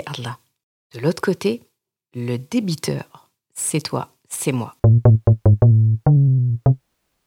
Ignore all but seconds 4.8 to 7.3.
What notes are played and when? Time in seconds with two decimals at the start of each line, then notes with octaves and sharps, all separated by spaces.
4.84 A2
4.93 A#2
5.05 A#2
5.10 A2
5.27 A2
5.46 G#2
5.62 A#2
5.71 A2
6.06 D3
6.16 C#3
6.27 C3
6.38 B2
6.50 A#2
6.66 C3